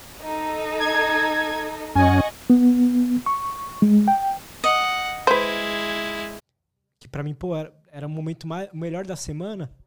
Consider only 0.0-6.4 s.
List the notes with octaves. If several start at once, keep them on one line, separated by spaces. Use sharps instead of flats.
D#4 A4
G#6
F#2 C#4 D#5 F#5 G#5 C#6
B3
C#6
G#3
G5
D#5 F#5
G#3 E4 B4 C5